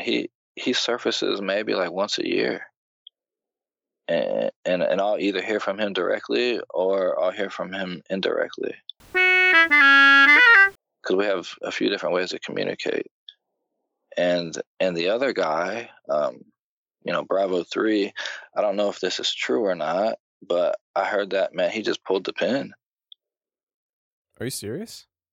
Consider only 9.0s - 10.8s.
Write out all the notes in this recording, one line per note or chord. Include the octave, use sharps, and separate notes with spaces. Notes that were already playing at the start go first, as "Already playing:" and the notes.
F#4
E4
D4
C#4
D4
B4
A#4
G4